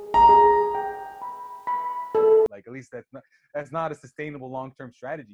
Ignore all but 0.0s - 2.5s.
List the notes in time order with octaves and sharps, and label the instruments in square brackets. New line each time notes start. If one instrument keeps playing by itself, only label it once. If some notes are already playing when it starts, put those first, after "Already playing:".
Already playing: [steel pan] G#4
[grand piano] A#5
[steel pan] G#4
G5
B5
B5
A4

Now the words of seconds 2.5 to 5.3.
Like at least that's not that's not a sustainable long term strategy.